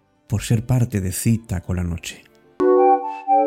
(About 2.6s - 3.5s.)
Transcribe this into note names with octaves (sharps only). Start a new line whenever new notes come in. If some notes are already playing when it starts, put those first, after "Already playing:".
Already playing: D4 F#4 B4
G5
A5
D4 A4 C#5 G5